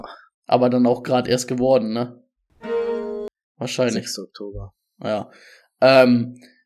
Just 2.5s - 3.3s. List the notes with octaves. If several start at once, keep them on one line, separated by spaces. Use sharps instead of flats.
G#3 A#3 A#4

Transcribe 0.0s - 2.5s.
Aber dann auch gerade erst geworden, ne?